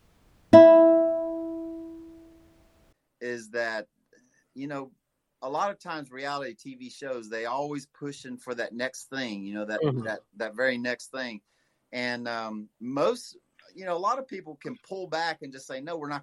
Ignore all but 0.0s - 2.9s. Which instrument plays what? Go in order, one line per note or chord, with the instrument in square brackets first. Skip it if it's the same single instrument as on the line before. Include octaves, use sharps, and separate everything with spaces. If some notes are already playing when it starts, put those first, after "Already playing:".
[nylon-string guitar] E4 E5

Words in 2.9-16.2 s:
is that, you know, a lot of times reality TV shows they always pushing for that next thing, you know, that Mhm. that that very next thing. And um most you know, a lot of people can pull back and just say no, we're not